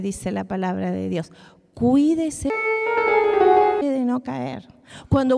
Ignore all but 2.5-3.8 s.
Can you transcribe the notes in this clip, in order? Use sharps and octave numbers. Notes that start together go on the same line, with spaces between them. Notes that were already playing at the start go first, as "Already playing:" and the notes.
Already playing: A4
A#4
A4
G#4
G#4
G4
F#4
G#4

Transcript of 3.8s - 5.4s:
de no caer. Cuando